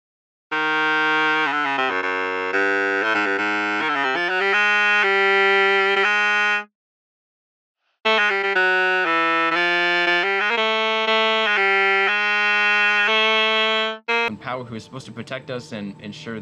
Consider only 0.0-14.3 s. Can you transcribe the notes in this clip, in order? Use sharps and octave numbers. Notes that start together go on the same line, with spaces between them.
D#3
C#3
D3
C#3
C3
F#2
F#2
G2
A2
G#2
G2
G#2
D#3
D3
C#3
C3
F3
F#3
G3
G#3
G3
G3
G#3
A3
G#3
G3
G3
F#3
E3
E3
F3
F3
G3
G#3
A#3
A3
A3
G#3
G3
G#3
A3
A#3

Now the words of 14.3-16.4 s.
in power who are supposed to protect us and ensure